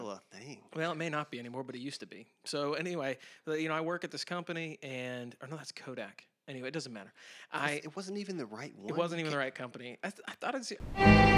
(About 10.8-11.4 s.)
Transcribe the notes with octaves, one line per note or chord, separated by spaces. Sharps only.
G#1 G#2 E3 G4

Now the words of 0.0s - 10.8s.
still a thing. Well, it may not be anymore, but it used to be. So anyway, you know, I work at this company, and or no, that's Kodak. Anyway, it doesn't matter. I it wasn't even the right one. it wasn't even the right company. I, th- I thought I'd see.